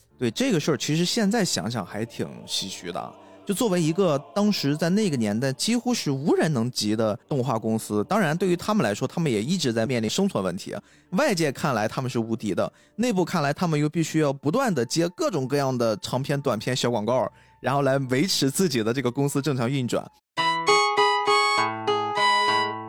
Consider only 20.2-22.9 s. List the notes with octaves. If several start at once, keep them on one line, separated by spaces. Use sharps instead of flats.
E3 B5
G#4 C#6
G#4 B5
G#4 C#6
A2
G#4
G#3 B5
A2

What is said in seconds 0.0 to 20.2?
对这个事儿，其实现在想想还挺唏嘘的。就作为一个当时在那个年代几乎是无人能及的动画公司，当然对于他们来说，他们也一直在面临生存问题。外界看来他们是无敌的，内部看来他们又必须要不断的接各种各样的长篇、短篇、小广告，然后来维持自己的这个公司正常运转。